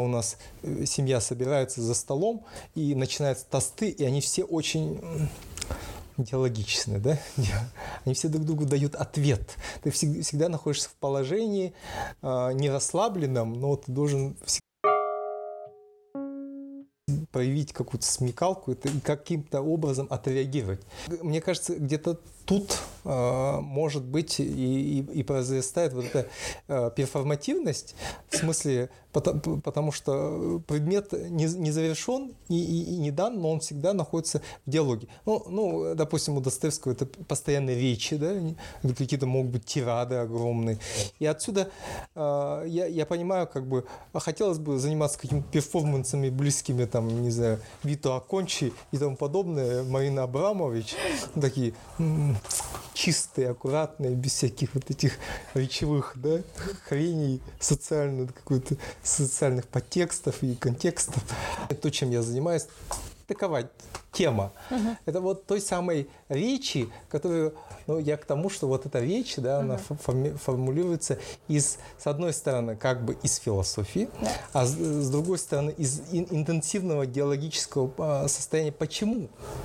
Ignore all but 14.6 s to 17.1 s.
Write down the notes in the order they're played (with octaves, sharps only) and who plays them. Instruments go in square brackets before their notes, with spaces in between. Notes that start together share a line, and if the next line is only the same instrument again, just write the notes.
[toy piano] G#4 F#5 [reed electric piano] D#5 F5
[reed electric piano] C#4